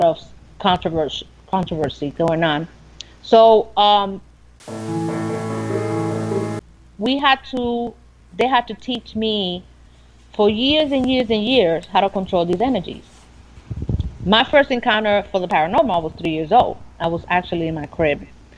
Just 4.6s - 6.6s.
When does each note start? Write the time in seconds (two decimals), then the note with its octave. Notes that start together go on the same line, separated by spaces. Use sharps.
4.68 A2
4.88 E3
5.08 A2
5.29 A2
5.50 A1
5.70 G#3
5.90 E3
6.11 A2
6.31 G#3